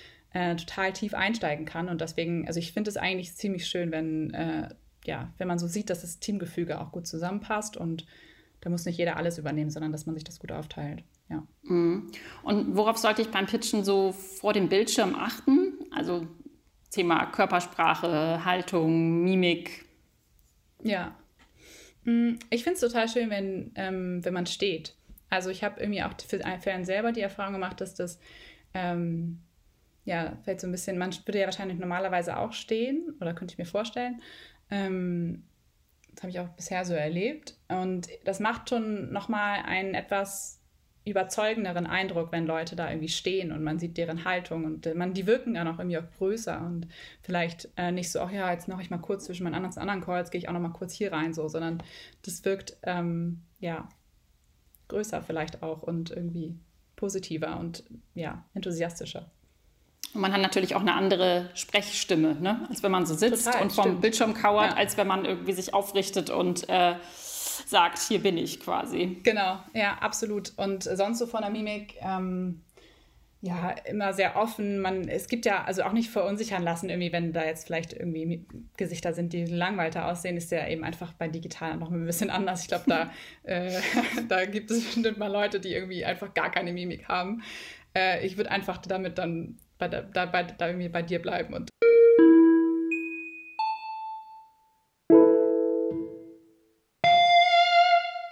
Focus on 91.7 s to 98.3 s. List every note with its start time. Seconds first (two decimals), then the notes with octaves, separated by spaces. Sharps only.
91.82 A#4
92.19 E4
92.91 D#7
93.59 A5
95.10 E4 A4 B4
97.04 F5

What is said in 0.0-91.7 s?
äh, total tief einsteigen kann. Und deswegen, also ich finde es eigentlich ziemlich schön, wenn, äh, ja, wenn man so sieht, dass das Teamgefüge auch gut zusammenpasst und da muss nicht jeder alles übernehmen, sondern dass man sich das gut aufteilt. Ja. Mhm. Und worauf sollte ich beim Pitchen so vor dem Bildschirm achten? Also Thema Körpersprache, Haltung, Mimik. Ja, ich finde es total schön, wenn, ähm, wenn man steht. Also ich habe irgendwie auch für, einen selber die Erfahrung gemacht, dass das ähm, ja vielleicht so ein bisschen, man würde ja wahrscheinlich normalerweise auch stehen, oder könnte ich mir vorstellen. Ähm, das habe ich auch bisher so erlebt. Und das macht schon nochmal einen etwas überzeugenderen Eindruck, wenn Leute da irgendwie stehen und man sieht deren Haltung und äh, man, die wirken dann auch irgendwie auch größer und vielleicht äh, nicht so, ach ja, jetzt mache ich mal kurz zwischen meinen anderen, anderen Calls, gehe ich auch noch mal kurz hier rein, so, sondern das wirkt, ähm, ja, größer vielleicht auch und irgendwie positiver und ja, enthusiastischer. Und man hat natürlich auch eine andere Sprechstimme, ne? als wenn man so sitzt Total, und vom stimmt. Bildschirm kauert, ja. als wenn man irgendwie sich aufrichtet und äh, sagt, hier bin ich quasi. Genau, ja, absolut. Und sonst so von der Mimik, ähm, ja, immer sehr offen. Man, es gibt ja, also auch nicht verunsichern lassen, irgendwie, wenn da jetzt vielleicht irgendwie Gesichter sind, die langweiter aussehen, ist ja eben einfach bei digital noch ein bisschen anders. Ich glaube, da, äh, da gibt es bestimmt mal Leute, die irgendwie einfach gar keine Mimik haben. äh, ich würde einfach damit dann bei, da, bei, da irgendwie bei dir bleiben und